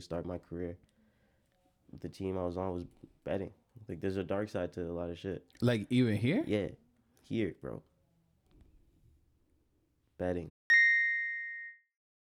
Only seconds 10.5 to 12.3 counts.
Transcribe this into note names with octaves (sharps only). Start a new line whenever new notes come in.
A#6 C7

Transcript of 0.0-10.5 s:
start my career, the team I was on was betting. Like there's a dark side to a lot of shit. Like even here? Yeah, here, bro. Betting,